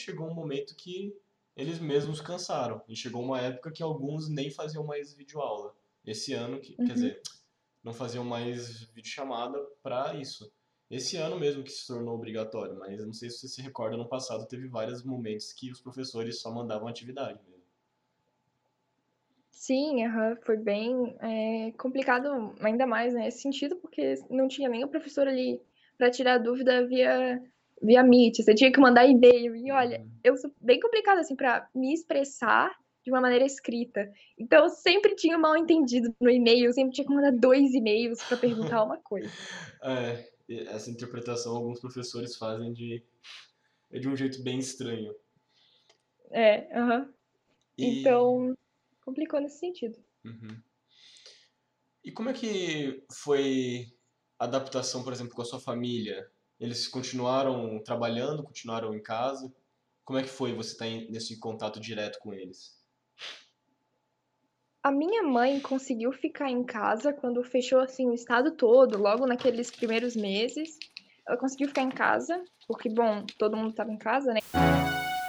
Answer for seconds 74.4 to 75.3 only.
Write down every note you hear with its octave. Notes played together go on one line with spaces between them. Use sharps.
E2 C#3 E3 F#5
F#5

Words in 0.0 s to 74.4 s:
Chegou um momento que eles mesmos cansaram. E chegou uma época que alguns nem faziam mais videoaula. Esse ano, que, uhum. quer dizer, não faziam mais videochamada para isso. Esse ano mesmo que se tornou obrigatório, mas não sei se você se recorda, no passado teve vários momentos que os professores só mandavam atividade mesmo. Sim, uhum, foi bem é, complicado, ainda mais nesse né, sentido, porque não tinha nem o professor ali para tirar dúvida via, via Meet, você tinha que mandar e-mail. E olha, uhum. eu sou bem complicado assim para me expressar de uma maneira escrita. Então, eu sempre tinha um mal entendido no e-mail, eu sempre tinha que mandar dois e-mails para perguntar uma coisa. é, essa interpretação alguns professores fazem de, de um jeito bem estranho. É, aham. Uhum. E... Então, complicou nesse sentido. Uhum. E como é que foi a adaptação, por exemplo, com a sua família? Eles continuaram trabalhando, continuaram em casa? Como é que foi você estar tá nesse contato direto com eles? A minha mãe conseguiu ficar em casa quando fechou assim o estado todo, logo naqueles primeiros meses. Ela conseguiu ficar em casa, porque bom, todo mundo estava em casa, né?